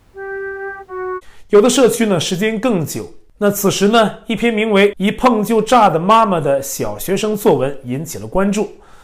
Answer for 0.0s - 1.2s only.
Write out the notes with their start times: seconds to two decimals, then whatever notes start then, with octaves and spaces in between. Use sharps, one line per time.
0.14 G4
0.88 F#4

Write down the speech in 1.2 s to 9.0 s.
有的社区呢时间更久。那此时呢，一篇名为《一碰就炸的妈妈》的小学生作文引起了关注，